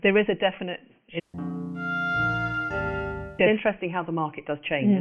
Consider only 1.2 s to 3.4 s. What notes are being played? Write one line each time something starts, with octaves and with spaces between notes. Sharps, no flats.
F2 D3
F5
A#1 D#3
G#1 D2 G3 A5